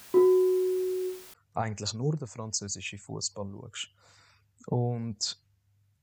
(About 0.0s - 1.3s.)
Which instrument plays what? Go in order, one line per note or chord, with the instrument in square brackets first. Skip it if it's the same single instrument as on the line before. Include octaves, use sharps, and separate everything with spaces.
[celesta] F#4